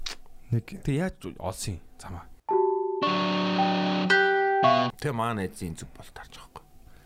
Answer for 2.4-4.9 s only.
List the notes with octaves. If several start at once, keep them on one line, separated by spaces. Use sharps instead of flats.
F#4 G4 A5
F#3 D4 C#6
G5
G4 F#6
B2 E5 F5 C#6